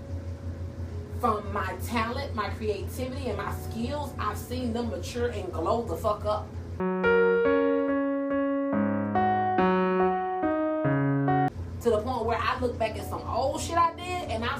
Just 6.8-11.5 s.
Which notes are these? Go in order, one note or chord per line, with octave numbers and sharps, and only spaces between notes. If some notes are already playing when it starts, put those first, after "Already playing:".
Already playing: F#3
A#4
C#4
C#4
C#4
G#2
F#4
F#3
F#4
D#4
C#3
F#4